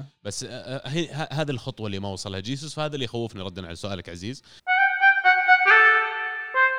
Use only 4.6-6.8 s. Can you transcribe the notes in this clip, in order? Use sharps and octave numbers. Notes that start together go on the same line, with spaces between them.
F#5
G5
G5
F#5
F#5
G4
A4
C5